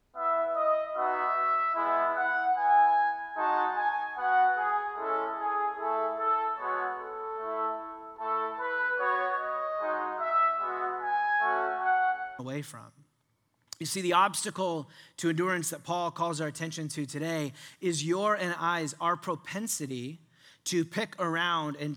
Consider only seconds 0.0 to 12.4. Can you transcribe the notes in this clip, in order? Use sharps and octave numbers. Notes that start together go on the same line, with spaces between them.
B3 E4 E5
D#5
B3 D#4 F#4 E5
G#3 B3 E4
F#5
B3 E4 G#5
G#3 D#4 F#4 A5
G#5
B3 F#4 F#5
G#4
G#3 C#4 E4 A4
G#4
A3 E4 A4
A4
G#3 B3 F#4 C#5
A4
A3 E4
A3 E4 A4
B4
B3 F#4 C#5
D#5
G#3 D#4 F#4
E5
G#3 B3 F#4
G#5
A3 C#4 F#4
F#5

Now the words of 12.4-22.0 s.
away from. You see, the obstacle to endurance that Paul calls our attention to today is your and I's, our propensity to pick around and